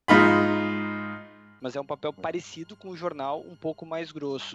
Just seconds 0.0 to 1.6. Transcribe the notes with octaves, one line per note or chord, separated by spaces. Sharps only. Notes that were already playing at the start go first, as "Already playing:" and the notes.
G#2 D#4 F4 B5